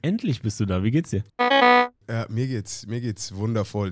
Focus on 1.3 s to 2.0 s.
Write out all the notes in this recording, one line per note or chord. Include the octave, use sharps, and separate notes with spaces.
B3
C#4
B3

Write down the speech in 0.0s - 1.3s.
Endlich bist du da. Wie geht's dir?